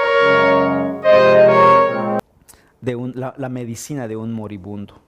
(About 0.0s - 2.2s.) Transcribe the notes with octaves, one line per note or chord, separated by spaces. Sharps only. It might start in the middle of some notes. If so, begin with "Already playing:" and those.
Already playing: A#4 C#5
F#2 C#3 G#3
C3 F3 G#3 C5 D#5
A#4 C#5
A#2 G#3 C4